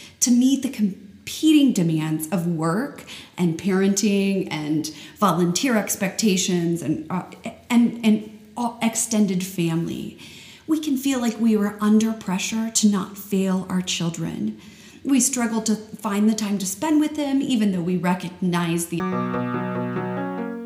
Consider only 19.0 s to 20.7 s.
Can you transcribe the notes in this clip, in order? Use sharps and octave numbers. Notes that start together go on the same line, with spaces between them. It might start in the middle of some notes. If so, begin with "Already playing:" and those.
Already playing: F#3 D6
B2
B2
F#3
B2
F#3
C#4
A#3